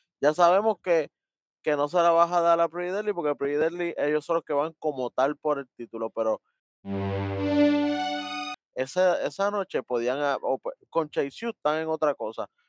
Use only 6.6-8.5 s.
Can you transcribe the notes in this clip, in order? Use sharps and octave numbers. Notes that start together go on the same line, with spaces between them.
G2
D4
F#5
D#6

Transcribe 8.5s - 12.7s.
esa, esa noche podían, pues, con Chase están en otra cosa,